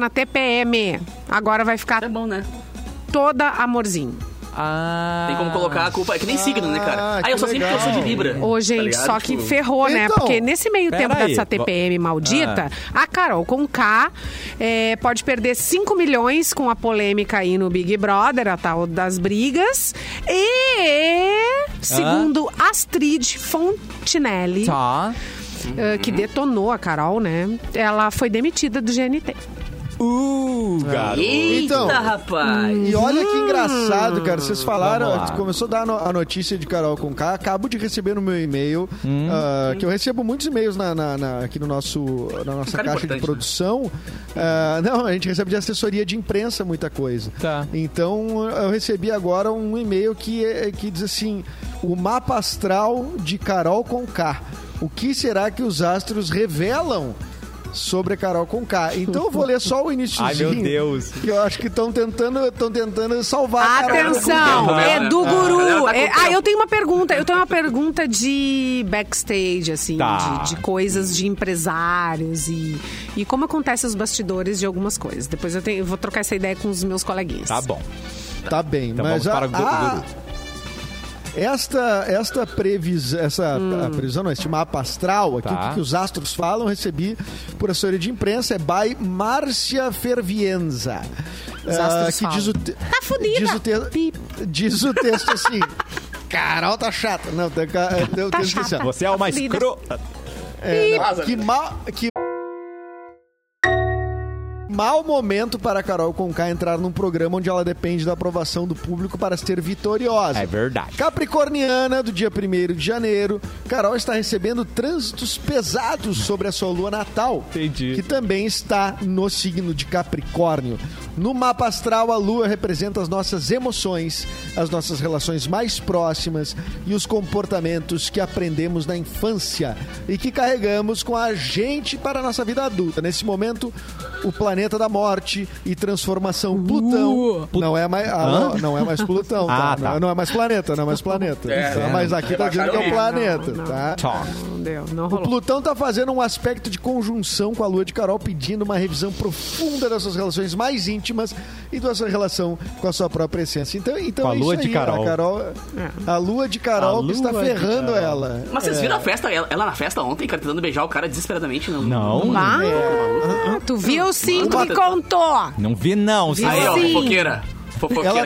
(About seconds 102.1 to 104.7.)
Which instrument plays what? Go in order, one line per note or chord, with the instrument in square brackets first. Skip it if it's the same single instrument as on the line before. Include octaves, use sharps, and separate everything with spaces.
[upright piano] F4 B4
[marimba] D2 A2 E5 [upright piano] F#4 [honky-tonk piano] A#6